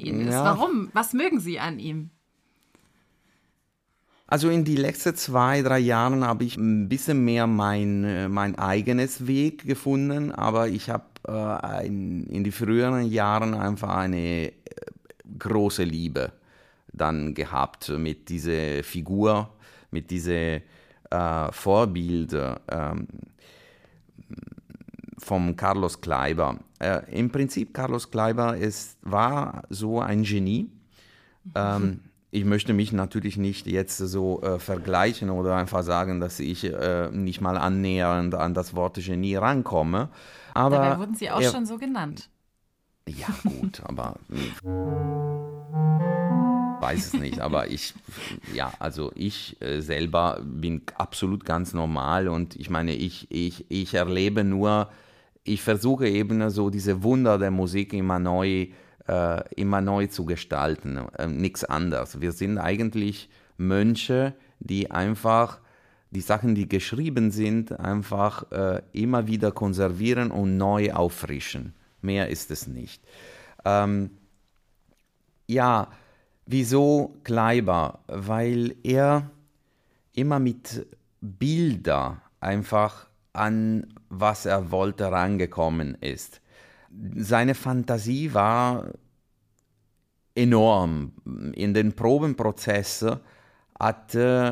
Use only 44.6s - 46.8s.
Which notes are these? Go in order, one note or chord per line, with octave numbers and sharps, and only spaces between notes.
F#2
D3
D#3
F3
B3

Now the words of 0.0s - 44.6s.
Ihnen ist. Ja. Warum? Was mögen Sie an ihm? Also in die letzten zwei, drei Jahren habe ich ein bisschen mehr mein, äh, mein eigenes Weg gefunden, aber ich habe äh, ein, in die früheren Jahren einfach eine äh, große Liebe dann gehabt mit dieser Figur, mit dieser äh, Vorbilder ähm, vom Carlos Kleiber. Äh, Im Prinzip Carlos Kleiber ist, war so ein Genie. Ähm, ich möchte mich natürlich nicht jetzt so äh, vergleichen oder einfach sagen, dass ich äh, nicht mal annähernd an das Wort Genie rankomme. Aber Dabei wurden Sie auch er- schon so genannt. ja, gut, aber ich